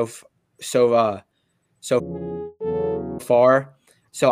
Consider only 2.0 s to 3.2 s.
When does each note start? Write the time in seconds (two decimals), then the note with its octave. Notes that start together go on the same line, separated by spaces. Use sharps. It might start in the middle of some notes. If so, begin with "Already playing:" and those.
Already playing: E2 C#3 F3
2.11 G#4
2.61 E2 C#3 F#3 A4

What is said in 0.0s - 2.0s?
f- so uh so